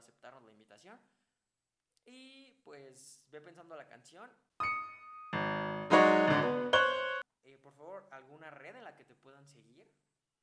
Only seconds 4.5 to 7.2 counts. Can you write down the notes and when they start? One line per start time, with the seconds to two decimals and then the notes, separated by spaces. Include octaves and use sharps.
4.60 D#6 C#7
5.33 G#1
5.90 F#3 G#3 D#4 F#4 C#5 D5
6.28 G#1 D3
6.42 B3
6.73 C5 C#5 F#6 G7